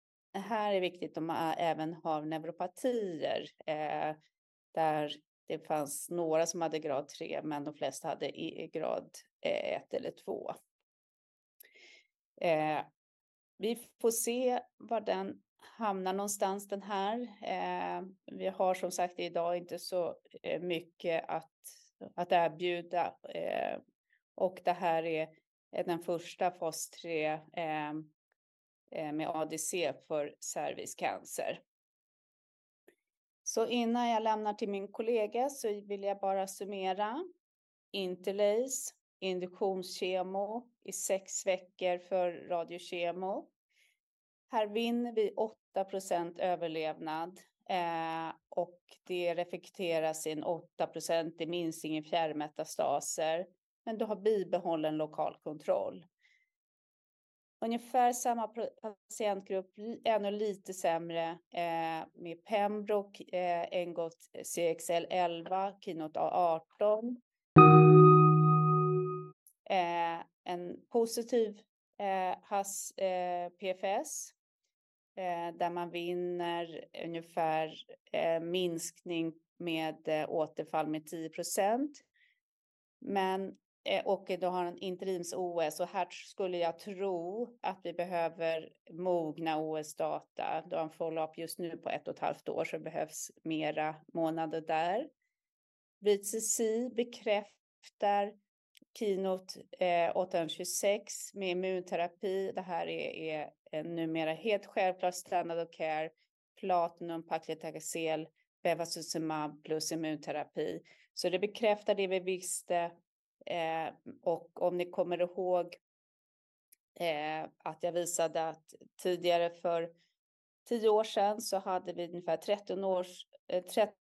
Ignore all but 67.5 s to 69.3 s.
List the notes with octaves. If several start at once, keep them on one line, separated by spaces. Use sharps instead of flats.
D#3 F#4 D#6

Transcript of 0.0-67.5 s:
här är viktigt om man även har neuropatier eh, där det fanns några som hade grad 3, men de flesta hade grad eh, 1 eller 2. Eh, vi får se var den hamnar någonstans den här. Eh, vi har som sagt idag inte så eh, mycket att, att erbjuda eh, och det här är den första fas 3 eh, eh, med ADC för cervixcancer. Så innan jag lämnar till min kollega så vill jag bara summera. Interlace, induktionskemo i sex veckor för radiokemo. Här vinner vi 8% överlevnad eh, och det reflekteras i en 8 i minskning i fjärrmetastaser. Men du har bibehållen lokal kontroll. Ungefär samma patientgrupp, ännu lite sämre eh, med Pembroke, eh, Engot CXL 11, Kinot A18.